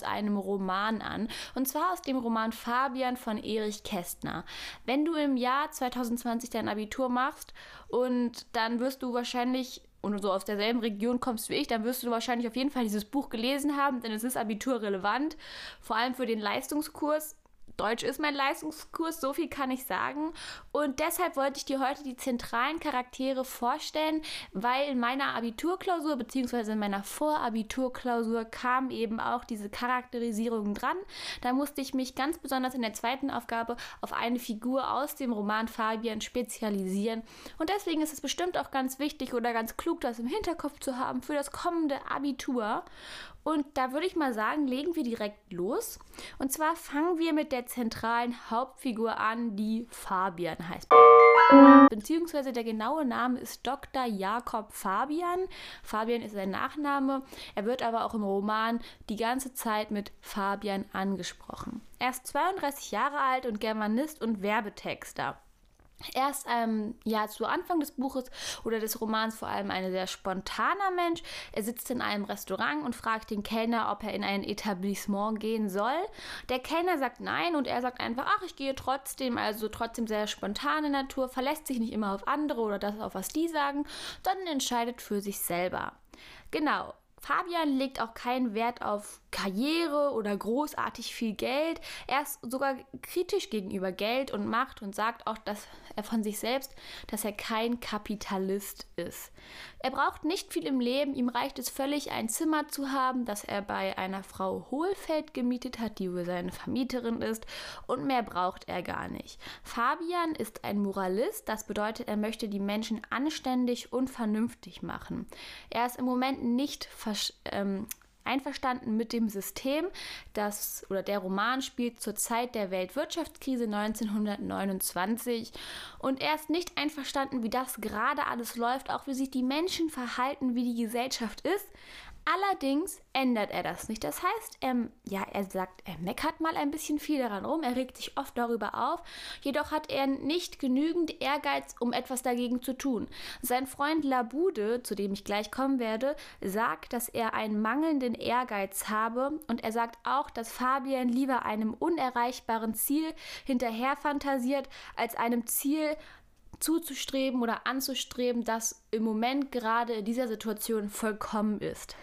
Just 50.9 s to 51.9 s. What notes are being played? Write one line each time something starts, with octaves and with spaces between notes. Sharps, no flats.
A#4 D5 F#5 C6 D6
C7
A#5 B5 E6 F#6 G#6
C4 C#4 C#5
D6 G6 A#6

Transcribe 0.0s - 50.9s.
einem Roman an. Und zwar aus dem Roman Fabian von Erich Kästner. Wenn du im Jahr 2020 dein Abitur machst und dann wirst du wahrscheinlich und so aus derselben Region kommst wie ich, dann wirst du wahrscheinlich auf jeden Fall dieses Buch gelesen haben, denn es ist Abitur relevant, vor allem für den Leistungskurs. Deutsch ist mein Leistungskurs, so viel kann ich sagen. Und deshalb wollte ich dir heute die zentralen Charaktere vorstellen, weil in meiner Abiturklausur bzw. in meiner Vorabiturklausur kam eben auch diese Charakterisierung dran. Da musste ich mich ganz besonders in der zweiten Aufgabe auf eine Figur aus dem Roman Fabian spezialisieren. Und deswegen ist es bestimmt auch ganz wichtig oder ganz klug, das im Hinterkopf zu haben für das kommende Abitur. Und da würde ich mal sagen, legen wir direkt los. Und zwar fangen wir mit der zentralen Hauptfigur an, die Fabian heißt.